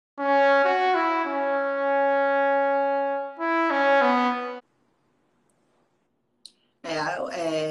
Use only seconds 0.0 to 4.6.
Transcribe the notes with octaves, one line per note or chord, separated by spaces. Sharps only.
C#4
F#4
E4
C#4
E4
C#4
B3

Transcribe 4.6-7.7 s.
É,